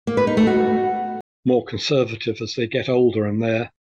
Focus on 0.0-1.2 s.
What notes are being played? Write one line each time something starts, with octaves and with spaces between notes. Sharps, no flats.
A#3
B4
D#4
A3
F#4